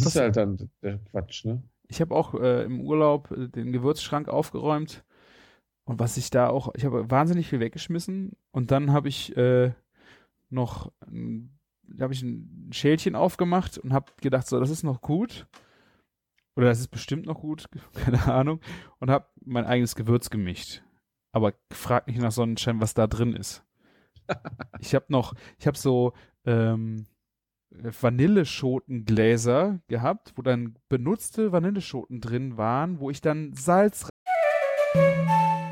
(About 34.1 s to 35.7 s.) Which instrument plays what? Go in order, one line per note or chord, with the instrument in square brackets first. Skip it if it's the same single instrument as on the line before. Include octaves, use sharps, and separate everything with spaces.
[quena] F#5
E5
D5
E5
C#5
D5
[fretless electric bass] E3 [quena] C#5
[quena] A5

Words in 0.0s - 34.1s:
ist das, halt dann der Quatsch, ne? ich habe auch äh, im Urlaub äh, den Gewürzschrank aufgeräumt und was ich da auch, ich habe wahnsinnig viel weggeschmissen und dann habe ich äh, noch, ähm, da habe ich ein Schälchen aufgemacht und habe gedacht, so, das ist noch gut oder das ist bestimmt noch gut, keine Ahnung und habe mein eigenes Gewürz gemischt. Aber frag nicht nach Sonnenschein, was da drin ist. ich habe noch, ich habe so ähm, Vanilleschotengläser gehabt, wo dann benutzte Vanilleschoten drin waren, wo ich dann Salz